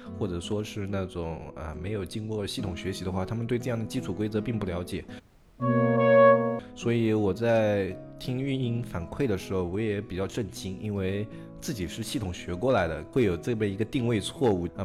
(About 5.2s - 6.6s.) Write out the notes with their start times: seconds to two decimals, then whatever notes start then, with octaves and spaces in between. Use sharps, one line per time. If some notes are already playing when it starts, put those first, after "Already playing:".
5.61 B2 A#3 C#5
5.97 C#5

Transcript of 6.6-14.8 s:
所以我在听运营反馈的时候，我也比较震惊，因为。自己是系统学过来的，会有这么一个定位错误啊！